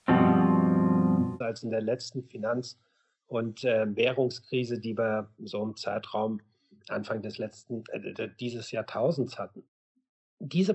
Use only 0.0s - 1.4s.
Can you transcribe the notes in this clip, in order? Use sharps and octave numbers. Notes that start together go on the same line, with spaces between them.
G2 B2 F3 C4